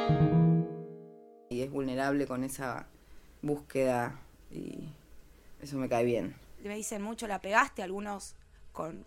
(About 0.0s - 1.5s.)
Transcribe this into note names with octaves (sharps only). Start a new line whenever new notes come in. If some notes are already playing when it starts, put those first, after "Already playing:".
Already playing: A#3 D#4 G#4
D#3
D#3
E3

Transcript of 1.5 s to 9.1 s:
y es vulnerable con esa búsqueda y eso me cae bien. me dicen mucho la pegaste, algunos con,